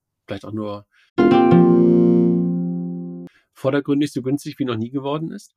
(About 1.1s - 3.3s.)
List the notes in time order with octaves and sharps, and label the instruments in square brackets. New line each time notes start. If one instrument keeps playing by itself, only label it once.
[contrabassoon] E1 [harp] F4 F5
[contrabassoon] A#2 [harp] C4 G4
[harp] F3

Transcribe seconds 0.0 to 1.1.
vielleicht auch nur